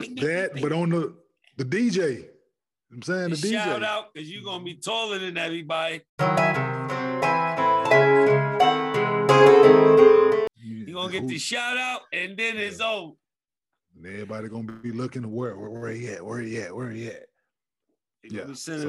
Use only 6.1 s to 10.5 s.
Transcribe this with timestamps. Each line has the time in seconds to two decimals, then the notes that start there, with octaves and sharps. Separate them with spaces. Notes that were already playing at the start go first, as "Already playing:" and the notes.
6.19 D#3 F#3 E4
6.37 E5 G#5
6.54 C3 D#3
6.89 C3 F#3 C4
7.22 E3 C4 E4 E5 G#5
7.57 A2 E3 C4 E4
7.85 A5
7.91 C#3 G#3 C#4 E4 E5 G#5
8.26 C#3 E3 G#3
8.60 D#3 A3 C4 E4 F#5
8.94 C3 E3 G#3
9.29 C#3 G#3 C4 E4 G#4 C5
9.46 F#4 A4
9.63 D#3 G#3 C4 E4
9.97 A2 G#3 C4
10.32 A3